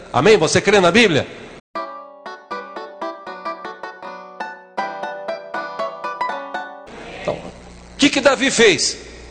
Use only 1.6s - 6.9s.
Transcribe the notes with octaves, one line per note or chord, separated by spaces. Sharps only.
G3 C#4 E4 G4
F#4 A4
G3 C#4 G4 B4
F#4 A4
E4 G4
F#3 B3 D4 F#4
E4 G4
F#4 A4
F#4 A4
F#3 B3 D4
F#5 A5
E3 G3 B3 D4 G5 B5
F#5 A5
E5 G5
E3 G3 B3 D4 F#5
C#5 E5
B4 D5
B5
G3 C#4 F#5 A5
F#5 A5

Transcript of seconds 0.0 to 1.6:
Amém? Você crê na Bíblia?